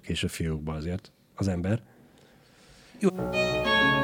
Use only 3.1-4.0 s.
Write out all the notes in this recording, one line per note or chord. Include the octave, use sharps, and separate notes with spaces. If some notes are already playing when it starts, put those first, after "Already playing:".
Already playing: F#3
B1
F#3 D#5
B1
A3 C#5
C#3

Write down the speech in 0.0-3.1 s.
kés a fiókba azért az ember. Jó,